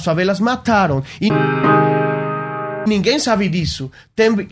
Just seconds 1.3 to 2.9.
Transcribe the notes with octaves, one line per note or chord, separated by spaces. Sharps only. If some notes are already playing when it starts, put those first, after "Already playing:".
Already playing: C3 D#3 G#3 D#4
C3 D#3 G#3 D#4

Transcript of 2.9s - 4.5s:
ninguém sabe disso. Tem